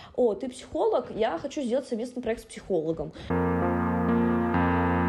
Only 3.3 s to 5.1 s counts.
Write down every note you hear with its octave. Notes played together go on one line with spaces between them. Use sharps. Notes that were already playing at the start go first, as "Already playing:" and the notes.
Already playing: F2 A#3
F3
A#3
F2